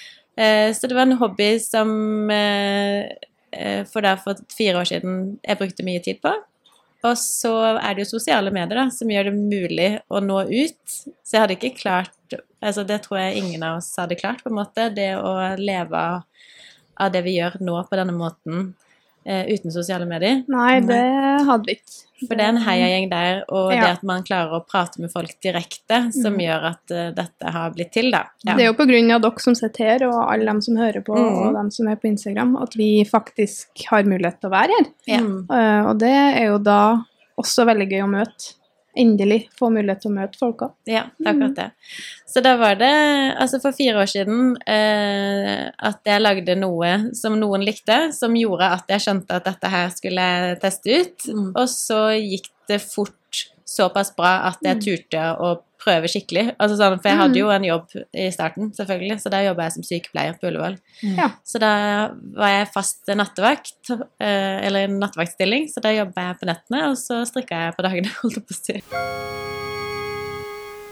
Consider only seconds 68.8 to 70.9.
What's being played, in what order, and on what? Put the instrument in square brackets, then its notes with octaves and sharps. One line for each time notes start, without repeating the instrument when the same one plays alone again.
[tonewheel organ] E2 G2 C3 [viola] G#4 [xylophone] C5 F5 F6 [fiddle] C#6